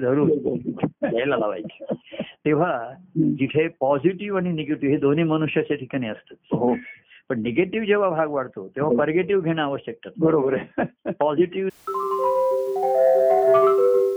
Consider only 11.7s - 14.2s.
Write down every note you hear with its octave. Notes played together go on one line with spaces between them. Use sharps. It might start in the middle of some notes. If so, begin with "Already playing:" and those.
G4 E6
C6
D6
G4
C6
C5 B5
C5 B5
G4
G4
F#5
C5 G5
E5
C5
F#5
G4 E5
G4 F#5
E5
G4
D6
G4 E6
B4
G4